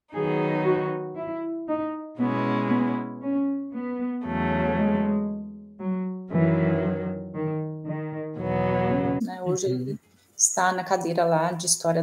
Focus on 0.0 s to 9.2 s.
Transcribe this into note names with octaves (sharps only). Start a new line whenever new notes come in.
D#3 F#3 B3 D#4 G#4
F#4
E4
D#4
B2 G#3 B3 C#4 E4
B3
C#4
B3
E2 C#3 F#3 A3
G#3
F#3
F#2 D#3 E3 F#3
D#3
D#3
E2 B2 F#3 B3
C#3